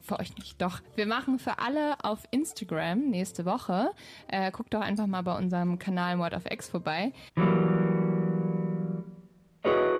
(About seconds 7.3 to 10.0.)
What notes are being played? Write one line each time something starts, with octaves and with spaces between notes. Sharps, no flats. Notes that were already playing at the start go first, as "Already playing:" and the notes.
E3 F#3 G3 A#3
E4 F#4 G#4 B4 C#5 D#5